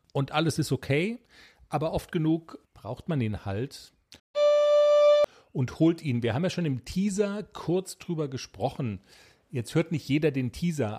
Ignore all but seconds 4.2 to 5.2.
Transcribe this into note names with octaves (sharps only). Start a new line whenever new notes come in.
D5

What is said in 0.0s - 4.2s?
Und alles ist okay. Aber oft genug braucht man ihn halt